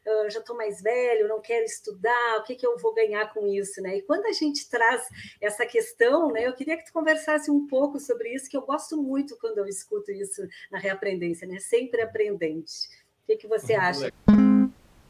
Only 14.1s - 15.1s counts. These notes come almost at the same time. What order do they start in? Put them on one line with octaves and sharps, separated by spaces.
G#3 A3 C4